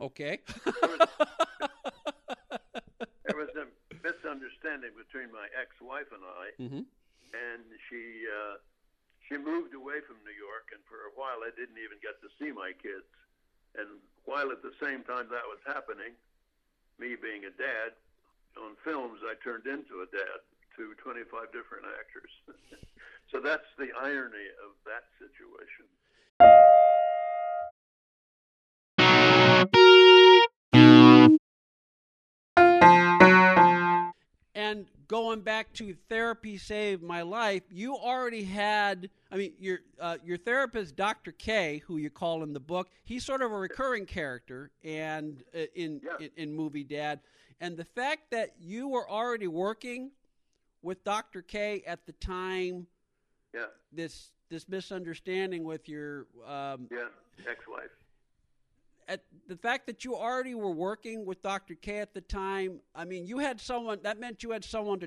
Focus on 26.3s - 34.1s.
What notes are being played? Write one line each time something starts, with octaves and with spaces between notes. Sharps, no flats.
D#5 F5
F#3 D#4
F#4 A#4
B2 D#4
F4
F3
F#3
F3